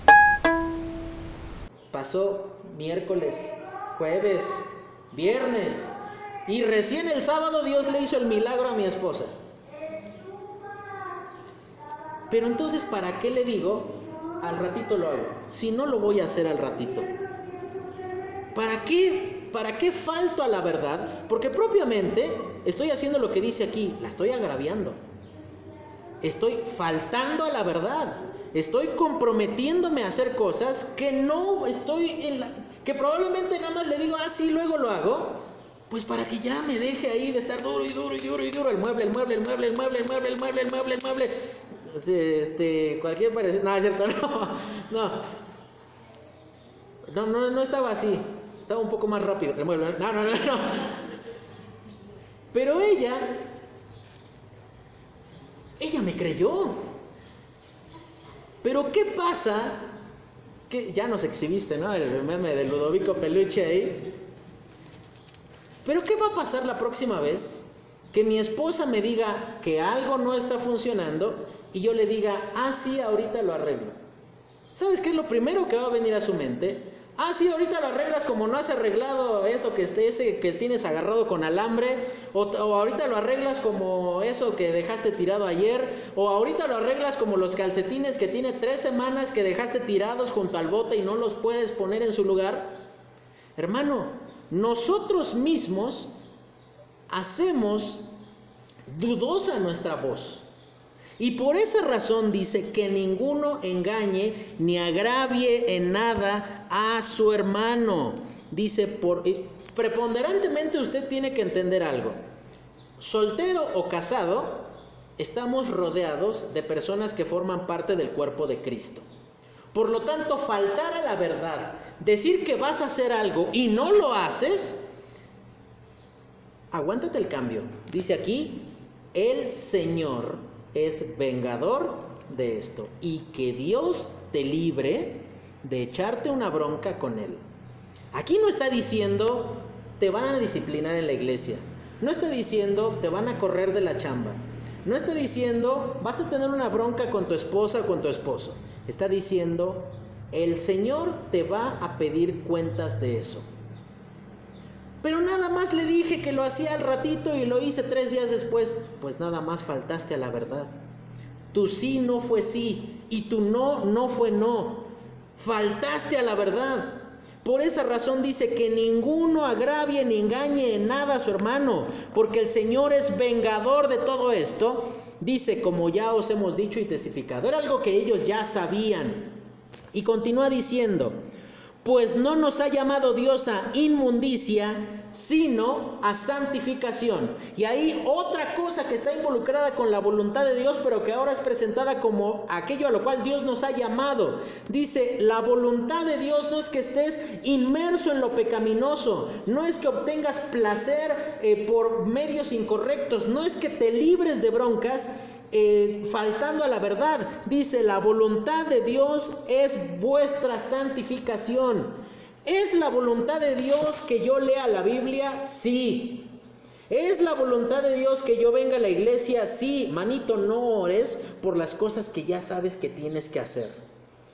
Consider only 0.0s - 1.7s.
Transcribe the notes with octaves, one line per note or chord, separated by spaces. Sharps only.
G#5
E4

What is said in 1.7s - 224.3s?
pasó miércoles, jueves, viernes y recién el sábado Dios le hizo el milagro a mi esposa. Pero entonces, ¿para qué le digo? Al ratito lo hago. Si no lo voy a hacer al ratito. ¿Para qué? ¿Para qué falto a la verdad? Porque propiamente estoy haciendo lo que dice aquí, la estoy agraviando. Estoy faltando a la verdad. Estoy comprometiéndome a hacer cosas que no estoy en la... que probablemente nada más le digo, ah, sí, luego lo hago. Pues para que ya me deje ahí de estar duro y duro y duro y duro el mueble, el mueble, el mueble, el mueble, el mueble, el mueble, el mueble, el mueble. Este, este cualquier parecido. No, es cierto, no. No. No, no, no estaba así estaba un poco más rápido. No, no, no, no. Pero ella, ella me creyó. Pero ¿qué pasa? Que ya nos exhibiste, ¿no? El meme de Ludovico Peluche ahí. Pero ¿qué va a pasar la próxima vez que mi esposa me diga que algo no está funcionando y yo le diga, ah, sí, ahorita lo arreglo? ¿Sabes qué es lo primero que va a venir a su mente? Ah, sí, ahorita lo arreglas como no has arreglado eso que, ese que tienes agarrado con alambre. O, o, ahorita lo arreglas como eso que dejaste tirado ayer. O ahorita lo arreglas como los calcetines que tiene tres semanas que dejaste tirados junto al bote y no los puedes poner en su lugar. Hermano, nosotros mismos hacemos dudosa nuestra voz. Y por esa razón dice que ninguno engañe ni agravie en nada a su hermano. Dice, por, preponderantemente usted tiene que entender algo. Soltero o casado, estamos rodeados de personas que forman parte del cuerpo de Cristo. Por lo tanto, faltar a la verdad, decir que vas a hacer algo y no lo haces, aguántate el cambio. Dice aquí, el Señor es vengador de esto y que Dios te libre de echarte una bronca con Él. Aquí no está diciendo te van a disciplinar en la iglesia, no está diciendo te van a correr de la chamba, no está diciendo vas a tener una bronca con tu esposa o con tu esposo, está diciendo el Señor te va a pedir cuentas de eso. Pero nada más le dije que lo hacía al ratito y lo hice tres días después. Pues nada más faltaste a la verdad. Tu sí no fue sí y tu no no fue no. Faltaste a la verdad. Por esa razón dice que ninguno agravie ni engañe en nada a su hermano, porque el Señor es vengador de todo esto. Dice, como ya os hemos dicho y testificado, era algo que ellos ya sabían. Y continúa diciendo, pues no nos ha llamado Dios a inmundicia, sino a santificación. Y ahí otra cosa que está involucrada con la voluntad de Dios, pero que ahora es presentada como aquello a lo cual Dios nos ha llamado. Dice, la voluntad de Dios no es que estés inmerso en lo pecaminoso, no es que obtengas placer eh, por medios incorrectos, no es que te libres de broncas, eh, faltando a la verdad. Dice, la voluntad de Dios es vuestra santificación. ¿Es la voluntad de Dios que yo lea la Biblia? Sí. ¿Es la voluntad de Dios que yo venga a la iglesia? Sí. Manito, no ores por las cosas que ya sabes que tienes que hacer.